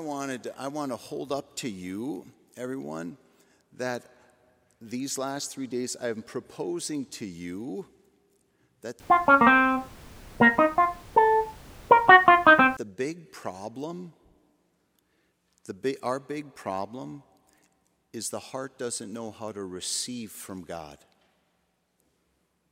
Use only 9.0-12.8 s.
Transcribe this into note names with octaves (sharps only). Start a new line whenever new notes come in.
F4
C#4
A#3
C4
A#3
D#4
F4
A4
A#4
F#4
F4
D#4
C4